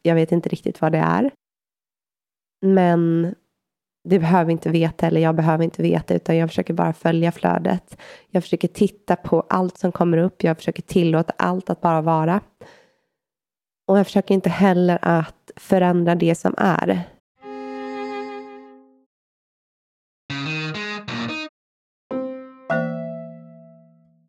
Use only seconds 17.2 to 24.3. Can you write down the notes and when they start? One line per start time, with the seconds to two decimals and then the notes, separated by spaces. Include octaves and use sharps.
17.40 C4 G#4
20.30 C#3
20.45 D#3
20.75 G#3
21.08 B1 A#2
21.29 D#4
22.11 C4
22.70 E3 A#3 C5 E5